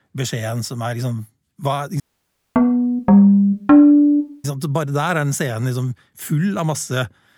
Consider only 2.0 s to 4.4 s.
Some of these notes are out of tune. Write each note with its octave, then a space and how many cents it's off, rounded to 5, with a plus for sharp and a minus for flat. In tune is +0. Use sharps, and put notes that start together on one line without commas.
B3 -15
G3 +30
D4 -10